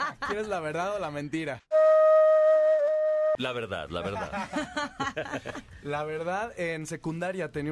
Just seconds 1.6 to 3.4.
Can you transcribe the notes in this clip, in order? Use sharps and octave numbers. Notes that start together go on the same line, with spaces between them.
D#5
D5
D#5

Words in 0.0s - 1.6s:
¿Quieres la verdad o la mentira?